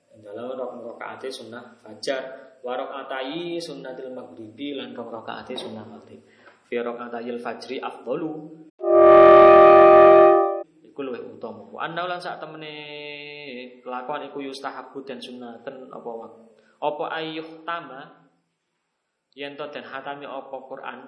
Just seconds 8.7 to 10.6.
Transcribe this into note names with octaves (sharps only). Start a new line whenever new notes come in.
F4 G4 D5 D#5